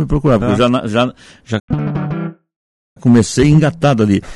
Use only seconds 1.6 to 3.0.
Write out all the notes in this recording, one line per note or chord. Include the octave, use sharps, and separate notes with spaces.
D3 B3
A3
G3
G2 D3 F#3
E3 G3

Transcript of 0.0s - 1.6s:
procuraram, ah. porque eu já, já, já